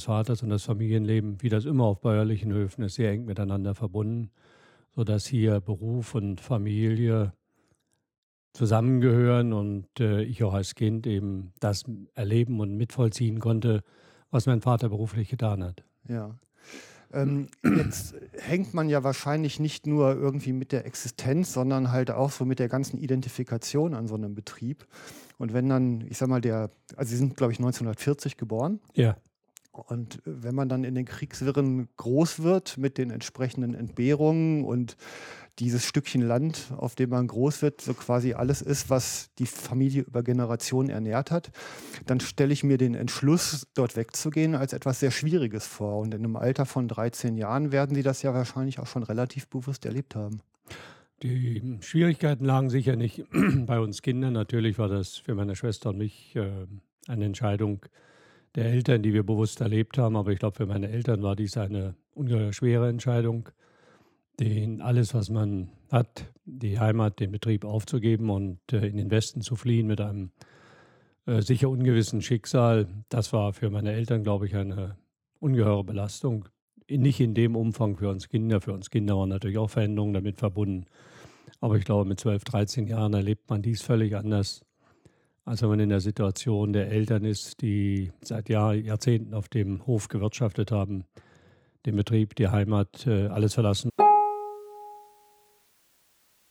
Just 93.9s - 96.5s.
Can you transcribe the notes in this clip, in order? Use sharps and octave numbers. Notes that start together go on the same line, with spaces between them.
G#4 G#5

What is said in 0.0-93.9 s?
Vaters und das Familienleben, wie das immer auf bäuerlichen Höfen ist, sehr eng miteinander verbunden sodass hier Beruf und Familie zusammengehören und äh, ich auch als Kind eben das erleben und mitvollziehen konnte, was mein Vater beruflich getan hat. Ja. Ähm, jetzt hängt man ja wahrscheinlich nicht nur irgendwie mit der Existenz, sondern halt auch so mit der ganzen Identifikation an so einem Betrieb. Und wenn dann, ich sag mal, der, also Sie sind, glaube ich, 1940 geboren. Ja. Und wenn man dann in den Kriegswirren groß wird mit den entsprechenden Entbehrungen und dieses Stückchen Land, auf dem man groß wird, so quasi alles ist, was die Familie über Generationen ernährt hat, dann stelle ich mir den Entschluss, dort wegzugehen, als etwas sehr Schwieriges vor. Und in einem Alter von 13 Jahren werden Sie das ja wahrscheinlich auch schon relativ bewusst erlebt haben. Die Schwierigkeiten lagen sicher nicht bei uns Kindern. Natürlich war das für meine Schwester und mich äh, eine Entscheidung der Eltern, die wir bewusst erlebt haben. Aber ich glaube, für meine Eltern war dies eine ungeheuer schwere Entscheidung, den alles, was man hat, die Heimat, den Betrieb aufzugeben und äh, in den Westen zu fliehen mit einem äh, sicher ungewissen Schicksal. Das war für meine Eltern, glaube ich, eine ungeheure Belastung nicht in dem Umfang für uns Kinder. Für uns Kinder waren natürlich auch Veränderungen damit verbunden. Aber ich glaube, mit 12, 13 Jahren erlebt man dies völlig anders, als wenn man in der Situation der Eltern ist, die seit Jahr, Jahrzehnten auf dem Hof gewirtschaftet haben, den Betrieb, die Heimat, äh, alles verlassen